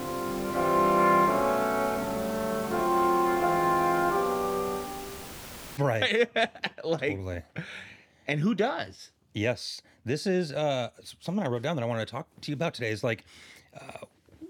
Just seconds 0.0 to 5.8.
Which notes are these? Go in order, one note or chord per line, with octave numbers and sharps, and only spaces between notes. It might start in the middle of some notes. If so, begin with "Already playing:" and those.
Already playing: G2 D3 G3 C4 F4
G2 E3 G3 C4 F4
B2 F#3 A3 C#4
G2 D3 F#3 A3
F#3 A3 C4 F4
E3 G#3 C4 F4
F#3 B3 D4 G4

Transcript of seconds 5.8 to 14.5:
Right. like, Totally. and who does? Yes, this is uh, something I wrote down that I wanted to talk to you about today. Is like, uh,